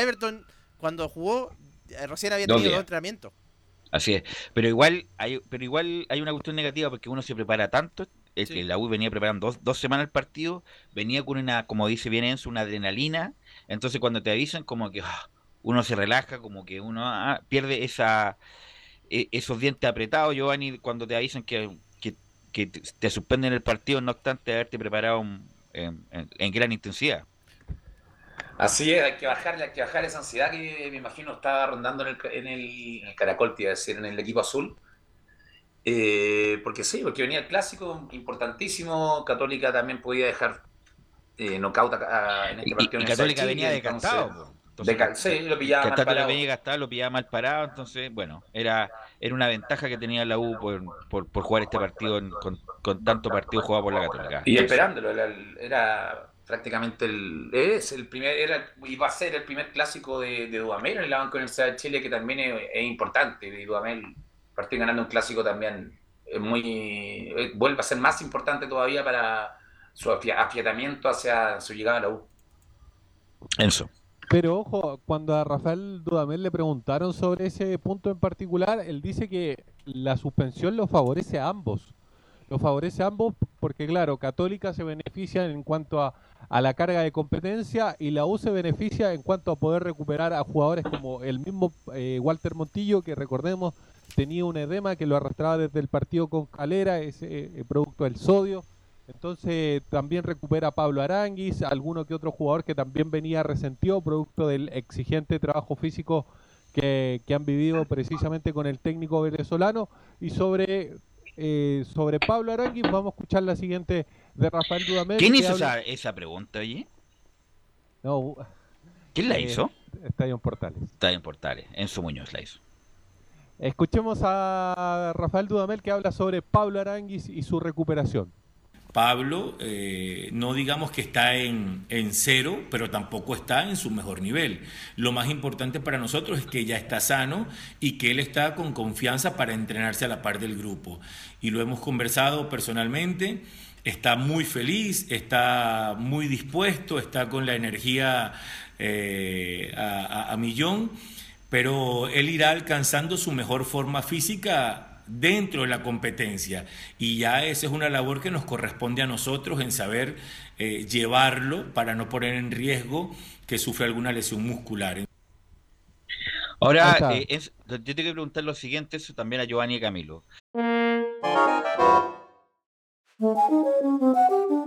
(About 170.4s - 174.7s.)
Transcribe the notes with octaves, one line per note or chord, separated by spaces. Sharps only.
A#3
D3 F3 D5 G#5 C6
D#4 F4 G#4 A#4 C#5
C4 D#4 A#4 G#5
D5 E5 G5
E2 G2 B3 F4 F#4 C5
A3
G#5
D#4
C#5
C#4
C4
F#5
G4
D4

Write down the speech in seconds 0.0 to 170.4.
Everton, cuando jugó, eh, recién había Dos tenido días. dos entrenamientos. Así es, pero igual hay, pero igual hay una cuestión negativa porque uno se prepara tanto, es que la U venía preparando dos, dos semanas el partido, venía con una, como dice bien Enzo, una adrenalina, entonces cuando te avisan como que ah, uno se relaja, como que uno ah, pierde esa e- esos dientes apretados, Giovanni, cuando te avisan que, que, que te te suspenden el partido, no obstante haberte preparado un- en, en- en gran intensidad. Así es, hay que bajar, hay que bajar esa ansiedad que me imagino estaba rondando en el, en el, en el Caracol, te iba a decir, en el equipo azul. Eh, porque sí, porque venía el clásico importantísimo, Católica también podía dejar eh, knockout a- a- en este partido. y Católica Chile, venía. Entonces, de sí, lo pillaba mal parado. venía gastado, lo pillaba mal parado, entonces, bueno, era, era una ventaja que tenía la U por, por, por jugar este partido en- con, con tanto partido jugado por la Católica. Y esperándolo, era prácticamente el, es el primer, era, iba a ser el primer clásico de, de Dudamel en la Banca Universidad de Chile, que también es, es importante. De Dudamel partir ganando un clásico también es muy, vuelve a ser más importante todavía para su afia- afiatamiento hacia su llegada a la U. Enzo. Pero ojo, cuando a Rafael Dudamel le preguntaron sobre ese punto en particular, él dice que la suspensión lo favorece a ambos. Lo favorece a ambos porque, claro, Católica se beneficia en cuanto a, a la carga de competencia y la U se beneficia en cuanto a poder recuperar a jugadores como el mismo eh, Walter Montillo, que recordemos tenía un edema que lo arrastraba desde el partido con Calera, ese eh, producto del sodio. Entonces también recupera a Pablo Aranguis, alguno que otro jugador que también venía resentido, producto del exigente trabajo físico que, que han vivido precisamente con el técnico venezolano. Y sobre, eh, sobre Pablo Aranguis vamos a escuchar la siguiente de Rafael Dudamel. ¿Quién hizo habla- esa, esa pregunta allí? No, ¿Quién la eh, hizo? Estadio en Portales. En Portales, Enzo Muñoz la hizo. Escuchemos a Rafael Dudamel que habla sobre Pablo Aranguis y su recuperación. Pablo, eh, no digamos que está en, en cero, pero tampoco está en su mejor nivel. Lo más importante para nosotros es que ya está sano y que él está con confianza para entrenarse a la par del grupo. Y lo hemos conversado personalmente. Está muy feliz, está muy dispuesto, está con la energía eh, a, millón, pero él irá alcanzando su mejor forma física dentro de la competencia. Y ya esa es una labor que nos corresponde a nosotros en saber eh, llevarlo para no poner en riesgo que sufra alguna lesión muscular. Ahora, eh, es- yo te quiero preguntar lo siguiente, eso también a Giovanni y Camilo.